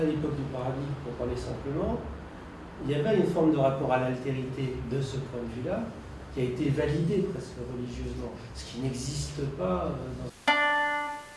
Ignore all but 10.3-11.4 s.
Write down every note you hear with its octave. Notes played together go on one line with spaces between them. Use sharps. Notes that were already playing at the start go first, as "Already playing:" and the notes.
D4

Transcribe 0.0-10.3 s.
l'époque du paradis, pour parler simplement, il y avait une forme de rapport à l'altérité de ce point de vue-là qui a été validé presque religieusement, ce qui n'existe pas euh, dans